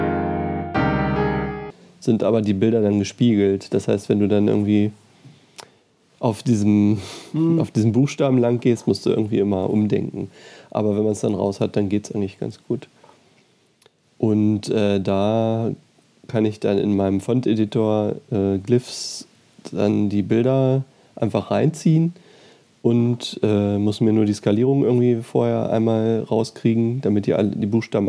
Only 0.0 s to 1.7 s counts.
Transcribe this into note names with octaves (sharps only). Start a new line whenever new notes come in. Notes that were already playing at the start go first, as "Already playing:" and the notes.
Already playing: F2 D#3 G#3 F4
C#2 C3 D#3 G3 G4
G#4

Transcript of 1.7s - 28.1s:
sind aber die Bilder dann gespiegelt. Das heißt, wenn du dann irgendwie auf diesem, hm. auf diesem Buchstaben lang gehst, musst du irgendwie immer umdenken. Aber wenn man es dann raus hat, dann geht es eigentlich ganz gut. Und äh, da kann ich dann in meinem Font-Editor äh, Glyphs dann die Bilder einfach reinziehen und äh, muss mir nur die Skalierung irgendwie vorher einmal rauskriegen, damit die, die Buchstaben